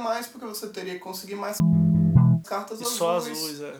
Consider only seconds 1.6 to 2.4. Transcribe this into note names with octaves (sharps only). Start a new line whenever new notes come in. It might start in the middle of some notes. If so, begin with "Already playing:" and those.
Already playing: E3 G#3
G2
G2
B2 E3 G#3